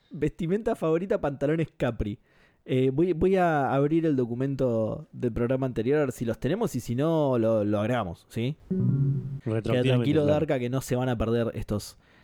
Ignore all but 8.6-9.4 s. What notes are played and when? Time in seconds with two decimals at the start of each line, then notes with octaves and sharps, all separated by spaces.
8.71 F#3
8.80 B2
8.89 C#3